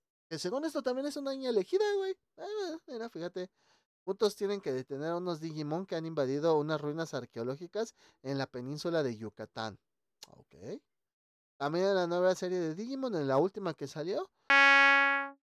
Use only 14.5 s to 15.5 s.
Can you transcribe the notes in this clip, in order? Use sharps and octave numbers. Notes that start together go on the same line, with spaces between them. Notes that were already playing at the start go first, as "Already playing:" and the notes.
Already playing: C#4